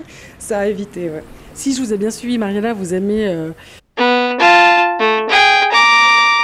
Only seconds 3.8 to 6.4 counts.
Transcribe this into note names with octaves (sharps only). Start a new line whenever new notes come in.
B3
F4 A5
A3
G#4 G5
A#5 D6